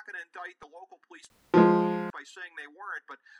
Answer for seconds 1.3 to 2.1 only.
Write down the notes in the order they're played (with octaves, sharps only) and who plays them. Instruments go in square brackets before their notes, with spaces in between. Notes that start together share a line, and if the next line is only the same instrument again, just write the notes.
[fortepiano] F3 G#3